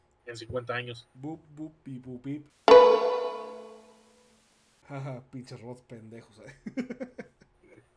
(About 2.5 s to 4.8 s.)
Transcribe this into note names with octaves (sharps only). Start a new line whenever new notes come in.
A3 B4